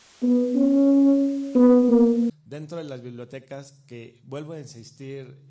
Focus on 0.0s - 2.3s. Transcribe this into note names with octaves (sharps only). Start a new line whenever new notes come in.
B3
C#4
B3
A#3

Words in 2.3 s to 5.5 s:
dentro de las bibliotecas que vuelvo a insistir,